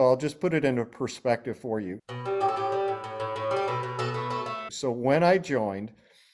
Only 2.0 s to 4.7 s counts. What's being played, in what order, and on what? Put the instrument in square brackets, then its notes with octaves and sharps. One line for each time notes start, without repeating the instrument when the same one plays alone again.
[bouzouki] B2
G3
A2 G4
A4
A2 G4
G3
A2
A2
A2
A2
G3
G4
B2 A4
B2
B2 A4
A3
A3 A4
A3